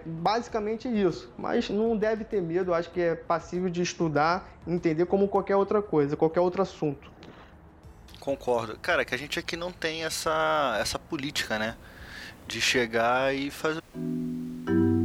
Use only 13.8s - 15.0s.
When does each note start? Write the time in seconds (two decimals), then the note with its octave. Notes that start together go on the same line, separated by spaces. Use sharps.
13.94 E3 B3 D4 F#4
14.67 G2 F#3 B3 E4 G4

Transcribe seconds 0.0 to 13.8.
basicamente isso. Mas não deve ter medo, acho que é passível de estudar, entender como qualquer outra coisa, qualquer outro assunto. Concordo. Cara, que a gente aqui não tem essa, essa política, né? De chegar e fazer